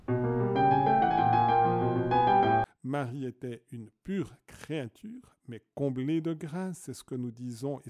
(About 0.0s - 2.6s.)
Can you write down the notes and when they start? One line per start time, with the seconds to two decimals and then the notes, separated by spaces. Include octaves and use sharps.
0.08 B2
0.24 A#3
0.40 G3
0.55 C#3 G5
0.71 C#3 G#5
0.86 A3 G5
1.01 E3 F#5
1.11 G#5
1.17 A#2 G5
1.33 A#2 G#5
1.48 A#3 G5
1.65 F3
1.81 B2
1.96 B2
2.11 B3 G#5
2.27 G3 G5
2.42 A2 G5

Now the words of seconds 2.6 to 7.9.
Marie était une pure créature, mais comblée de grâce, c'est ce que nous disons et